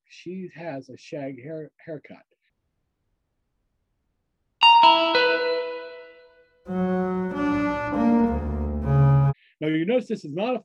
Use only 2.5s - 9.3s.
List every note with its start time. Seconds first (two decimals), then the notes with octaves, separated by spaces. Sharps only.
4.63 A#5
4.83 E4
5.15 B4
6.68 F#3
7.34 D4
7.95 A#3
8.27 D2
8.83 C#3